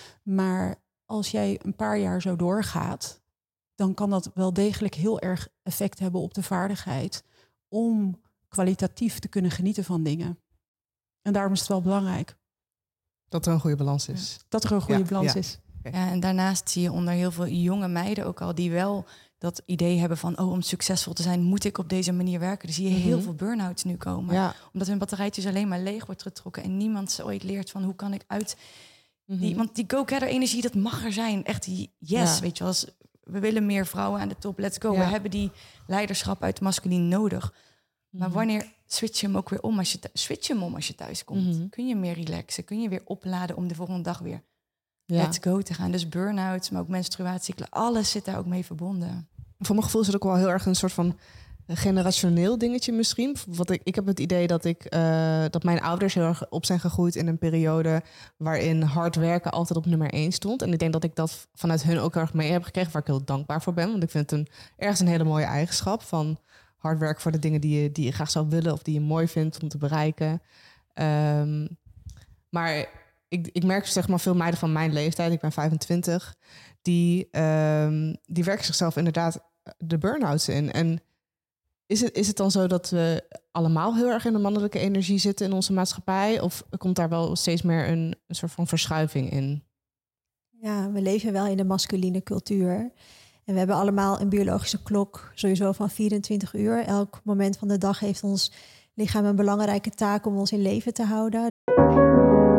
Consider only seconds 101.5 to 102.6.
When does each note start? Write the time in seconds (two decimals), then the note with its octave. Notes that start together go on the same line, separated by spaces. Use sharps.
101.68 B4
101.77 D#2 C#4 C#5
101.95 C#4 C#5
102.13 G#3 B3 B4
102.31 G#3 G#4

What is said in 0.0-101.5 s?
Maar als jij een paar jaar zo doorgaat, dan kan dat wel degelijk heel erg effect hebben op de vaardigheid om kwalitatief te kunnen genieten van dingen. En daarom is het wel belangrijk Dat er een goede balans is. dat er een goede Ja, balans ja. is. Ja, en daarnaast zie je onder heel veel jonge meiden ook al die wel dat idee hebben van, oh, om succesvol te zijn moet ik op deze manier werken. Dus zie je heel Mhm. veel burn-outs nu komen. Ja. Omdat hun batterijtje dus alleen maar leeg wordt getrokken en niemand ze ooit leert van hoe kan ik uit die, want die go-getter energie, dat mag er zijn. Echt die yes, Ja. weet je wel. Als we willen meer vrouwen aan de top, let's go. Ja. We hebben die leiderschap uit masculien nodig. Maar Mhm. wanneer switch je hem ook weer om als je switch je hem om als je thuis komt? Mhm. Kun je meer relaxen? Kun je weer opladen om de volgende dag weer Ja. let's go te gaan? Dus burn-outs, maar ook menstruatiecyclen, alles zit daar ook mee verbonden. Voor mijn gevoel is het ook wel heel erg een soort van generationeel dingetje misschien. Want ik, ik heb het idee dat, ik, eh, dat mijn ouders heel erg op zijn gegroeid in een periode waarin hard werken altijd op nummer één stond. En ik denk dat ik dat vanuit hun ook heel erg mee heb gekregen, waar ik heel dankbaar voor ben. Want ik vind het een, ergens een hele mooie eigenschap van hard werken voor de dingen die je, die je graag zou willen of die je mooi vindt om te bereiken. Ehm, maar ik, ik merk zeg maar veel meiden van mijn leeftijd, ik ben 25, die, ehm, die werken zichzelf inderdaad de burn-outs in. En is het, is het dan zo dat we allemaal heel erg in de mannelijke energie zitten in onze maatschappij? Of komt daar wel steeds meer een, een soort van verschuiving in? Ja, we leven wel in de masculine cultuur. En we hebben allemaal een biologische klok, sowieso van 24 uur. Elk moment van de dag heeft ons lichaam een belangrijke taak om ons in leven te houden.